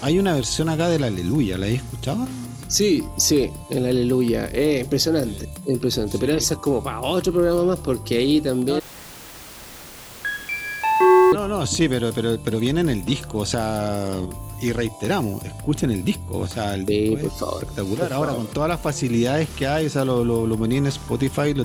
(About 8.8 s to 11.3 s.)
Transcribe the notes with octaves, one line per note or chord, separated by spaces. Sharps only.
G#6
D7
A5
F#4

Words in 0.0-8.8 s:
Hay una versión acá de la Aleluya, ¿la habéis escuchado? Sí, sí, el aleluya. Es impresionante, es impresionante. Pero eso es como para otro programa más, porque ahí también.